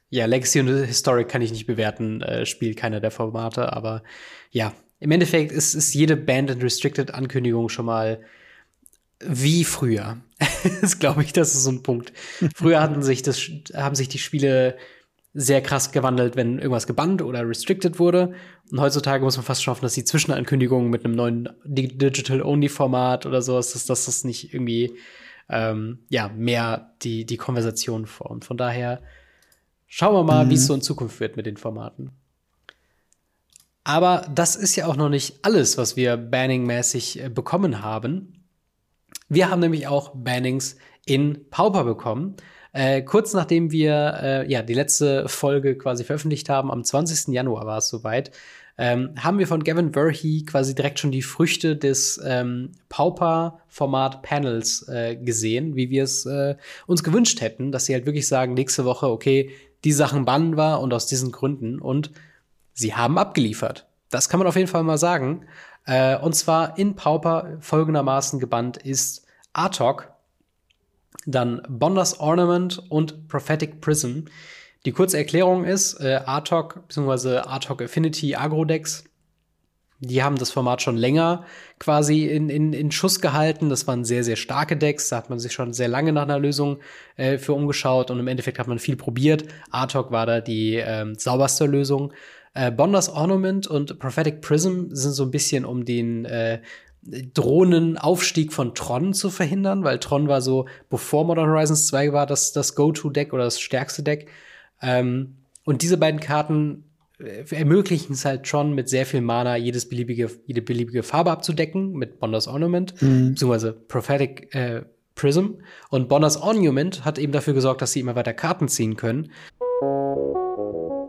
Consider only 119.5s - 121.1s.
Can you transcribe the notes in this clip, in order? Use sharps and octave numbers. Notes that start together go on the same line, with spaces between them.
B4
C#3
C#2
F#4
G#2
E2
C#4